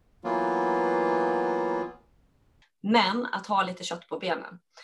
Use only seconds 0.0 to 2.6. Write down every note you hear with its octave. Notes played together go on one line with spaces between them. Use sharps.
E3 F#3 A#3 B3 F4